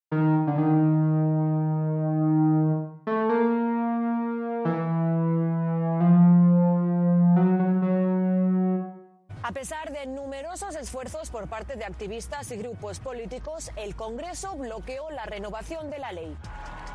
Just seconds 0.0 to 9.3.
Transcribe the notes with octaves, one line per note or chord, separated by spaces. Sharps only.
D#3
D3
D#3
A3
A#3
E3
F3
F#3
F#3
F#3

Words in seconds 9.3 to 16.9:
A pesar de numerosos esfuerzos por parte de activistas y grupos políticos, el Congreso bloqueó la renovación de la ley.